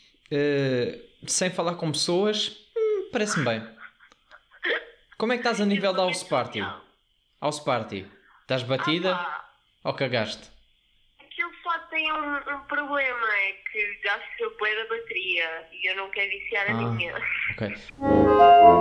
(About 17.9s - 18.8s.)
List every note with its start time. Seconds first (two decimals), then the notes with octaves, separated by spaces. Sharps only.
18.01 D#2 G#2 C#4
18.25 G#4 C5
18.39 F5
18.61 F2 A3 E4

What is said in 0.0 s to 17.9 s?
eh, sem falar com pessoas, hum, parece-me bem. Como é que estás a nível da house party? House party. Estás batida Ah, ou cagaste? Aquilo só tem um, um problema, é que gasta bué da bateria e eu não quero viciar a Ah. minha. Ok.